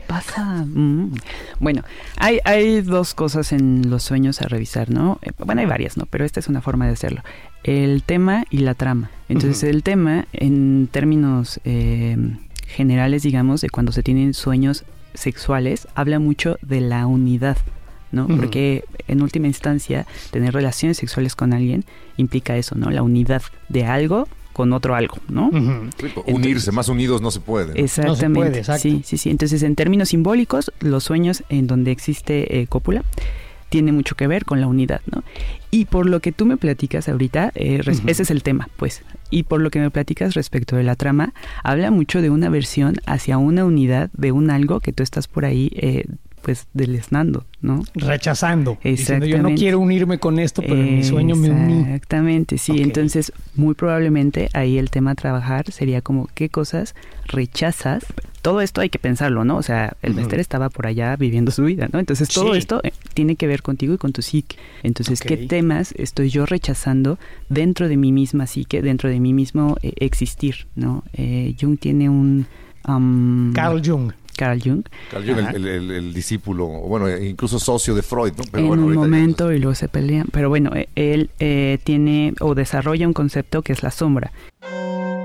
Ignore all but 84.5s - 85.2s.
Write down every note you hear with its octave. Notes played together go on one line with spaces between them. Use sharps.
F#3 C5